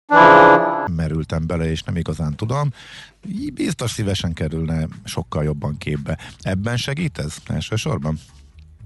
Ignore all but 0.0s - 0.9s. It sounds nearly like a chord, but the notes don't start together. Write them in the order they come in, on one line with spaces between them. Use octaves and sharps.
D4 E3 E4 F3 C#3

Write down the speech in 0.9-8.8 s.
merültem bele, és nem igazán tudom. Biztos szívesen kerülne sokkal jobban képbe. Ebben segít ez elsősorban?